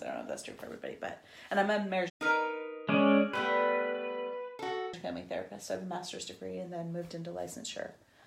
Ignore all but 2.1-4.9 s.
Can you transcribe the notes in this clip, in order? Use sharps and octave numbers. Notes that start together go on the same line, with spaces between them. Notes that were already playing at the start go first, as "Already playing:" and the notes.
D#4 A#4 B4
G#3 C#4 D5
G3 A3 B3 B4
F#4 A4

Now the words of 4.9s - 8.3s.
and family therapist. So I have a master's degree and then moved into licensure.